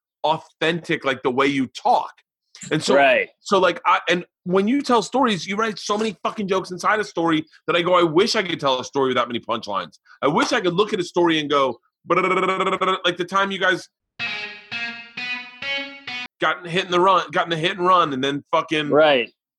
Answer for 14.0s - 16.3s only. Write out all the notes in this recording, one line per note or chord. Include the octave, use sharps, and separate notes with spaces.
A#3
G#3
A#3
B3
C#4
B3